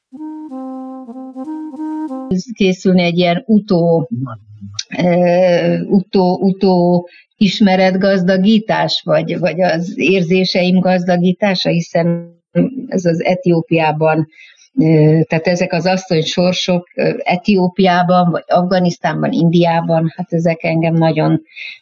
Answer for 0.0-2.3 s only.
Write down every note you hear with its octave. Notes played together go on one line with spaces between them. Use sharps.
C4
D#4
C4
A#3
C4
C4
D#4
C4
D#4
C4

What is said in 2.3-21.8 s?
készülni egy ilyen utó, utó, utó ismeretgazdagítás, vagy, vagy az érzéseim gazdagítása, hiszen ez az Etiópiában tehát ezek az asszony sorsok Etiópiában, vagy Afganisztánban, Indiában, hát ezek engem nagyon